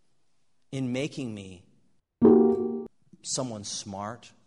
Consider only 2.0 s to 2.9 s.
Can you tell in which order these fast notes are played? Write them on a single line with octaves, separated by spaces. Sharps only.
A#3 G4 F#4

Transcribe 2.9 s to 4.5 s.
someone smart